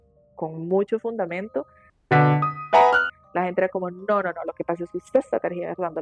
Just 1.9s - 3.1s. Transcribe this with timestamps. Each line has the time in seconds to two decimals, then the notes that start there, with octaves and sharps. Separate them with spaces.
2.11 B2 D3 B6
2.42 D#6
2.73 B4 E5 F#5 G#5 A#5
2.93 F6 F#6